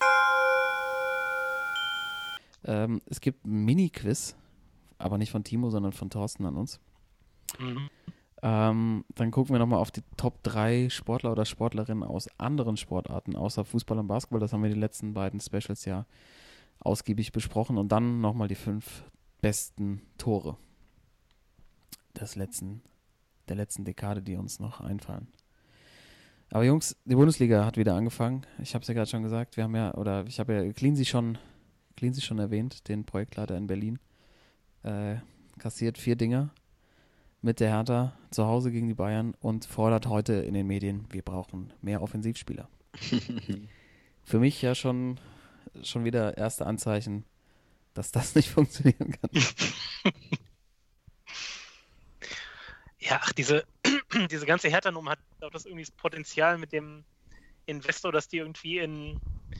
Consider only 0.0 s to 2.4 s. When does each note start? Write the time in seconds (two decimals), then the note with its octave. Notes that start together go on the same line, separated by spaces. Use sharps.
0.01 C5 G#5 F6 F#6 D7
1.76 G7